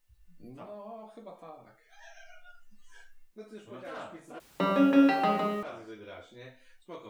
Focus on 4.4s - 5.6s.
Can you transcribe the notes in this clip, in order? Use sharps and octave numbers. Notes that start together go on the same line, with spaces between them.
G3
C#4
C#4
G4
G#3
G#3